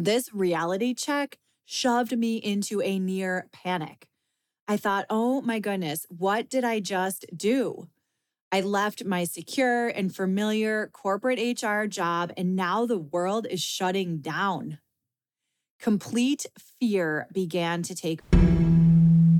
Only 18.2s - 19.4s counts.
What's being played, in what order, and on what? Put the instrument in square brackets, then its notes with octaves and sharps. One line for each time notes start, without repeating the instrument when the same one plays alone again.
[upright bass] E3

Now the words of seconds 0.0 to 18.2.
this reality check shoved me into a near panic. I thought, oh my goodness, what did I just do? I left my secure and familiar corporate HR job, and now the world is shutting down. Complete fear began to take